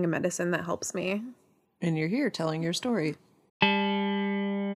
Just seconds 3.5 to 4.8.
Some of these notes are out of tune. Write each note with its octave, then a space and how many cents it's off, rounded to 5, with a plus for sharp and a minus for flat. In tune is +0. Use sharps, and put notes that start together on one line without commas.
G3 +30 A5 -30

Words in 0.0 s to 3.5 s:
a medicine that helps me. And you're here telling your story,